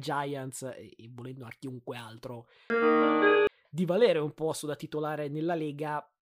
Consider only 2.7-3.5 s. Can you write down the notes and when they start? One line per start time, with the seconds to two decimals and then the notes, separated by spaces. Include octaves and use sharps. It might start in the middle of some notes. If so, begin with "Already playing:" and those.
Already playing: A#3
2.82 D#3
3.02 D4
3.21 G#4